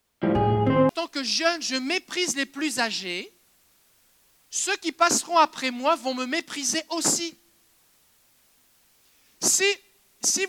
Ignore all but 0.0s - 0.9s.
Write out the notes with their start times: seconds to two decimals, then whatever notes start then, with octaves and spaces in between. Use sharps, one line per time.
0.23 A2 F3 G3
0.35 A2 G#4
0.66 D#3 C4 C5